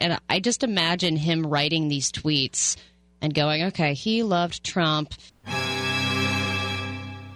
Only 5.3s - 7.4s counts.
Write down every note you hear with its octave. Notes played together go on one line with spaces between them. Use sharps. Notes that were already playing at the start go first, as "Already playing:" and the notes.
G2 C3 G#5 D6 E6 G#6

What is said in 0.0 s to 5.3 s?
And I just imagine him writing these tweets and going, okay, he loved Trump.